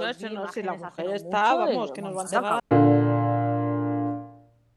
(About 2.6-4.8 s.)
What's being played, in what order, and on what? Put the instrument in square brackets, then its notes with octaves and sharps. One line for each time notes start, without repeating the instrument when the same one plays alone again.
[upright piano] A#2 D3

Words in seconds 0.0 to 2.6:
No, eso no, si la mujer no está, mucho vamos, que nos va a enterrar